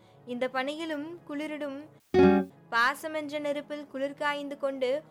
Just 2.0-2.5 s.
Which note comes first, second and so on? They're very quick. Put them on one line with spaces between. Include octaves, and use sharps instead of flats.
F#4 C#4 G3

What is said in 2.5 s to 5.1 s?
பாசமென்ற நெருப்பில் குளிர் காய்ந்து கொண்டு